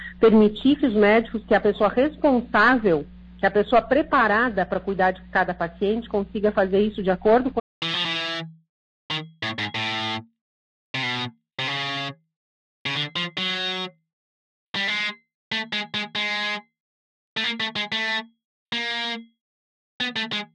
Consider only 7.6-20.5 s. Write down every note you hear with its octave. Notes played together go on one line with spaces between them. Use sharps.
E3
F3
E3
D#3
A2
G#2
A2
C3
B2
C3
C#3
C#3
D3
F3
F#3
G3
G#3
A3
G#3
G#3
G#3
A3
A#3
A3
G#3
A3
A#3
B3
A3
G#3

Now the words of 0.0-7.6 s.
permitir que os médicos, que a pessoa responsável que a pessoa preparada para cuidar de cada paciente consiga fazer isso de acordo com